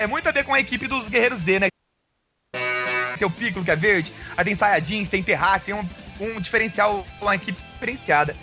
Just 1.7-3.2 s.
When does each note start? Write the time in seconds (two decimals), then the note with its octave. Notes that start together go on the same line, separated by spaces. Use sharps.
2.54 B2
2.86 B2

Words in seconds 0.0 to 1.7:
É muito a ver com a equipe dos Guerreiros Z, né?